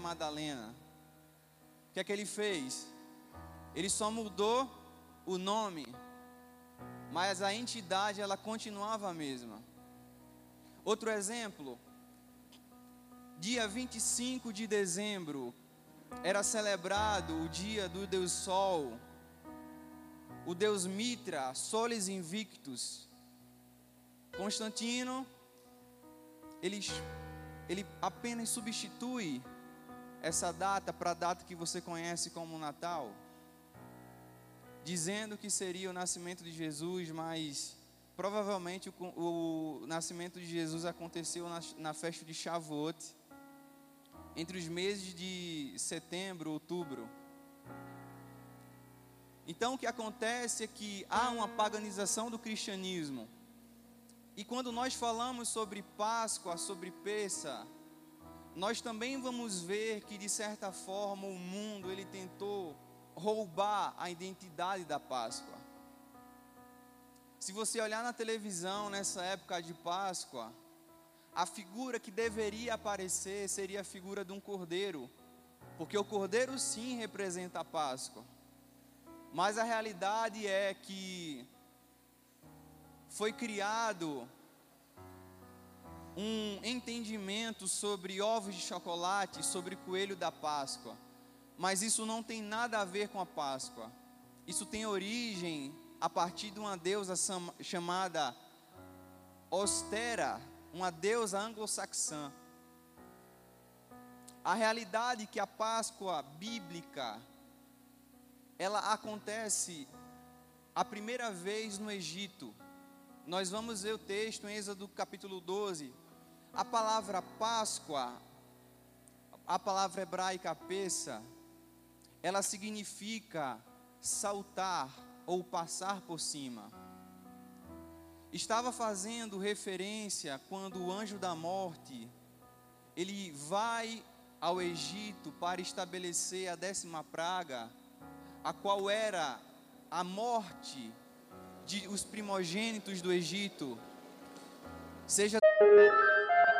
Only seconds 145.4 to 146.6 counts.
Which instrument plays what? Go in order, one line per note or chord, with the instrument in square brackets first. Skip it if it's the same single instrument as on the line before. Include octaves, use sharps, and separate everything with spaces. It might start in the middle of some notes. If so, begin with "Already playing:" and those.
[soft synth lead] D#5
G#4
A6
E6
G6
F5
G6